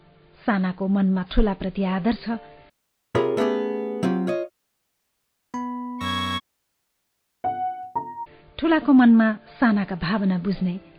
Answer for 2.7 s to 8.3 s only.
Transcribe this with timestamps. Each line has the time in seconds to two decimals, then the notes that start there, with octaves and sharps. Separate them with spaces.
3.15 C3 F4 G#4 A#4 C#5 B5
3.37 A3 B3 C#4 G4 G#4
4.03 F#3 C4 F4 G4
4.27 F4 C#5 D#5
5.54 B3 B5
6.01 F#2 C#6 E6 G#6 A#6
7.44 F#5
7.95 A#5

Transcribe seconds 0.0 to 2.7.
सानाको मनमा ठूलाप्रति आदर छ